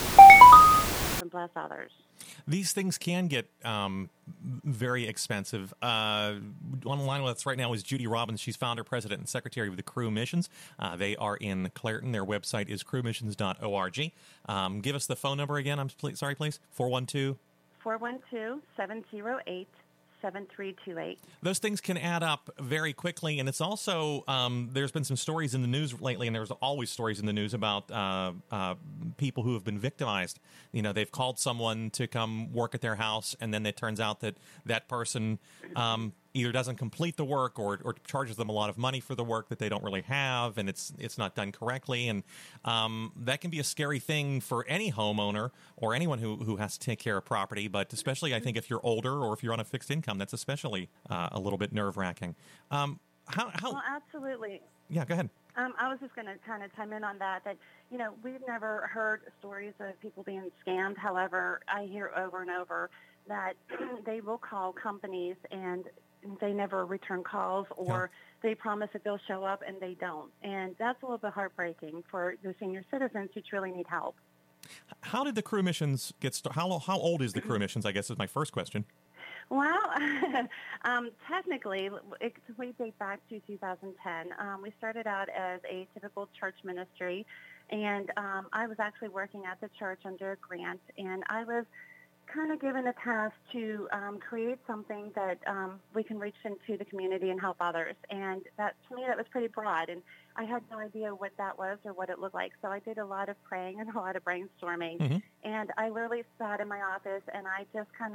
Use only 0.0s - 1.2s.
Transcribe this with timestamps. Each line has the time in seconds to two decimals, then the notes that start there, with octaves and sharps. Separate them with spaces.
0.19 G5
0.30 C#7
0.41 B5
0.52 D#6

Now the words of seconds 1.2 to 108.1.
and bless others. These things can get um, very expensive. Uh, on the line with us right now is Judy Robbins. She's founder, president, and secretary of the Crew Missions. Uh, they are in Clairton. Their website is crewmissions.org. Um, give us the phone number again. I'm sorry, please. 412 412 708 7328. Those things can add up very quickly. And it's also, um, there's been some stories in the news lately, and there's always stories in the news about uh, uh, people who have been victimized. You know, they've called someone to come work at their house, and then it turns out that that person um, either doesn't complete the work or, or charges them a lot of money for the work that they don't really have, and it's it's not done correctly, and um, that can be a scary thing for any homeowner or anyone who who has to take care of property. But especially, I think if you're older or if you're on a fixed income, that's especially uh, a little bit nerve wracking. Um, how, how? Well, absolutely. Yeah, go ahead. Um, I was just going to kind of chime in on that. That you know we've never heard stories of people being scammed. However, I hear over and over that they will call companies and they never return calls or yeah. they promise that they'll show up and they don't. And that's a little bit heartbreaking for the senior citizens who truly need help. How did the crew Missions get started? How, how old is the crew Missions, I guess, is my first question. Well, um, technically, it, we date back to 2010. Um, we started out as a typical church ministry, and um, I was actually working at the church under a grant, and I was kind of given a task to um, create something that um, we can reach into the community and help others. And that to me, that was pretty broad. And I had no idea what that was or what it looked like. So I did a lot of praying and a lot of brainstorming. Mm-hmm. And I literally sat in my office and I just kind